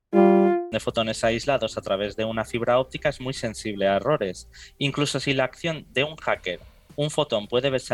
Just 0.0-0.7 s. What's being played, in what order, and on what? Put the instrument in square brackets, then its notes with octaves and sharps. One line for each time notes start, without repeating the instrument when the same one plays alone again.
[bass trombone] G3 [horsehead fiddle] F4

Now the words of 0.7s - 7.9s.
de fotones aislados a través de una fibra óptica es muy sensible a errores. Incluso si la acción de un hacker un fotón puede verse